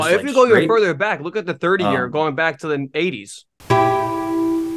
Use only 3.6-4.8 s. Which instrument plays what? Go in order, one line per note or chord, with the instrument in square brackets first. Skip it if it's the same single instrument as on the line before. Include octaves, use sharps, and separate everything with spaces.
[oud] E4 G4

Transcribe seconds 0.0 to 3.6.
Oh, if like, you go even straight. further back, look at the 30 year Um, going back to the 80s.